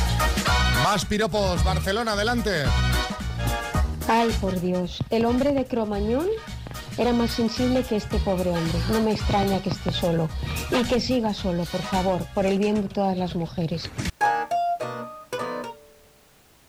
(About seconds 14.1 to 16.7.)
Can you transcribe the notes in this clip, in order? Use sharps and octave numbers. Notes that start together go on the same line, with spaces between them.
D#3 A#3 D4 G#5
F5
B2 A#3 D4 D#5
B4
D3 F3 B3 D#4 D5
A#4